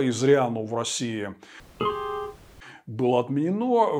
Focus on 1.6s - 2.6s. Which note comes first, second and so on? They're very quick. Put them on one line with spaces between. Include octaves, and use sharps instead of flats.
G#4 C6 G4